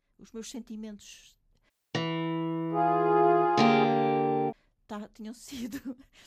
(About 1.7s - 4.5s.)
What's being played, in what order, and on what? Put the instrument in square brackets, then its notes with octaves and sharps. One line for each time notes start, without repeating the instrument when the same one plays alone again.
[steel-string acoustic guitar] E3
[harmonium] F4 G#4
[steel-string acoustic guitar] D3 A#3 G4